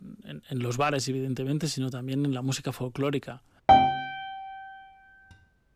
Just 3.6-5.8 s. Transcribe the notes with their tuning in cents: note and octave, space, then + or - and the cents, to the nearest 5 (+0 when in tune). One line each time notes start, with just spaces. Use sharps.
G5 -25